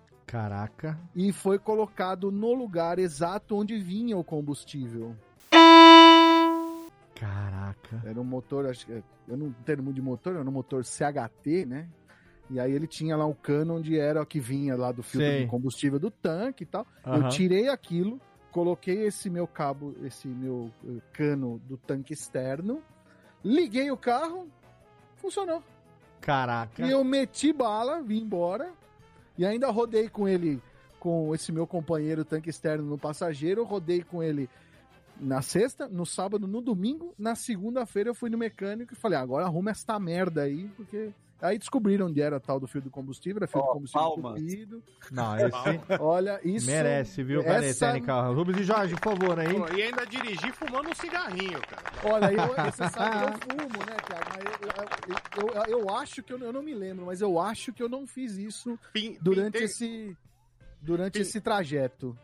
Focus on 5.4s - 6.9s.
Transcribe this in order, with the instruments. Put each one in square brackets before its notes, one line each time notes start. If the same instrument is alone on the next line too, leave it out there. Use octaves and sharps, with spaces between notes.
[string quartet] E4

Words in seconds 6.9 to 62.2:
Caraca. Era um motor, acho que eu não entendo muito de motor, era um motor CHT, né? E aí ele tinha lá o cano onde era o que vinha lá do filtro Sei. de combustível do tanque e tal. Eu Aham. tirei aquilo, coloquei esse meu cabo, esse meu eh, cano do tanque externo, liguei o carro, funcionou. Caraca. E eu meti bala, vim embora. E ainda rodei com ele, com esse meu companheiro tanque externo no passageiro. Rodei com ele na sexta, no sábado, no domingo. Na segunda-feira eu fui no mecânico e falei: "Ah, agora arruma esta merda aí, porque. Aí descobriram onde era tal do fio do combustível, era fio Ó, do combustível palmas. entupido. Não, esse Olha, isso. merece, viu, essa- Técnica. Rubens e Jorge, por favor, aí. Pô, e ainda dirigir fumando um cigarrinho, cara. Olha, eu, você sabe que eu fumo, né, Thiago? Mas eu, eu, eu, eu acho que eu, não- eu não me lembro, mas eu acho que eu não fiz isso Pin- durante pintei, esse durante Pin- esse trajeto.